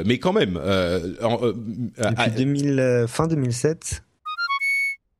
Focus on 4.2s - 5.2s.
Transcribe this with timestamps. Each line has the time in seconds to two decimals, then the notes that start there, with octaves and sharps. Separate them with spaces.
4.26 D#6
4.37 F6
4.49 C#6
4.60 C#7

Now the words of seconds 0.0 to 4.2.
mais quand même euh, depuis 2000 fin 2007